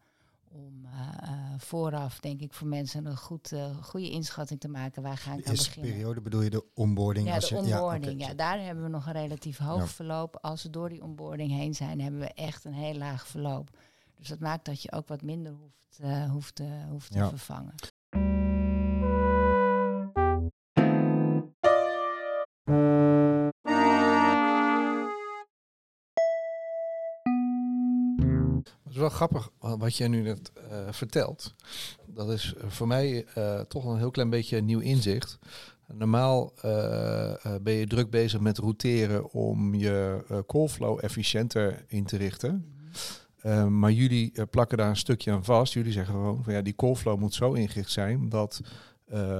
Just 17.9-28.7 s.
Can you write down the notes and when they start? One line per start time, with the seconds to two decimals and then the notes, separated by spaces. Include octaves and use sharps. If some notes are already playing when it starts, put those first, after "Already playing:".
18.15 D2 G3
19.03 B4
20.16 E2 G4
20.77 D#3 F3 A3 B3 C4
21.63 F4 D5 D#5
22.69 D3
23.67 F#2 A#3 D4 D#4 A#5
24.41 G#4
26.17 E5
27.26 B3
28.19 D#2 C3